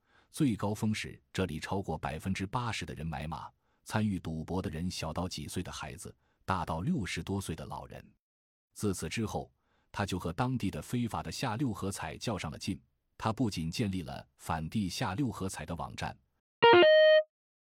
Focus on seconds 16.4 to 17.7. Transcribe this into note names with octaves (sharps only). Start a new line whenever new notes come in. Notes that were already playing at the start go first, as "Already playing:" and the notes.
A#4
F4
D#5